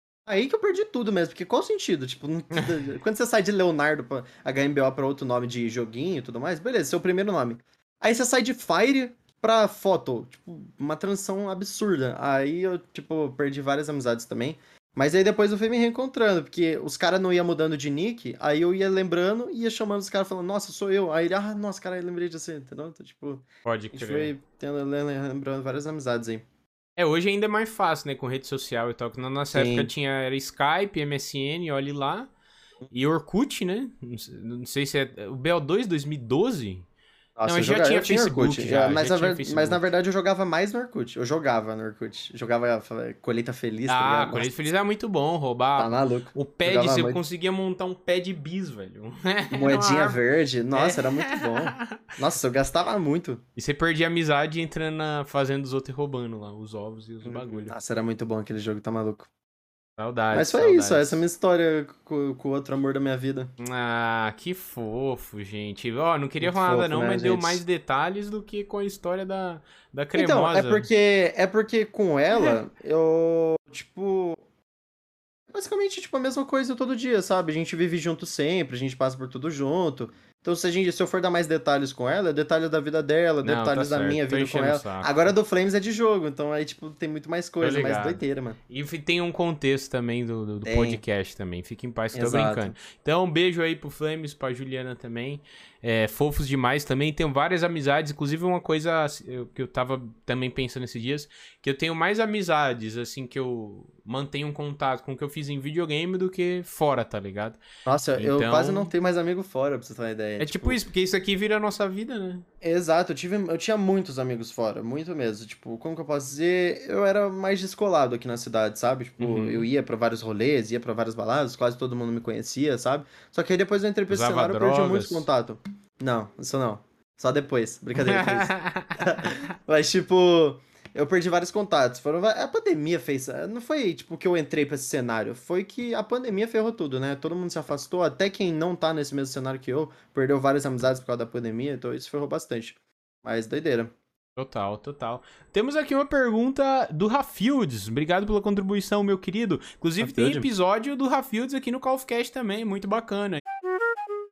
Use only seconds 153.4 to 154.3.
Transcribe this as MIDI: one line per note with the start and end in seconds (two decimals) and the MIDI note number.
153.46 153.58 79
153.63 153.79 66
153.80 153.93 70
153.96 154.07 80
154.08 154.22 68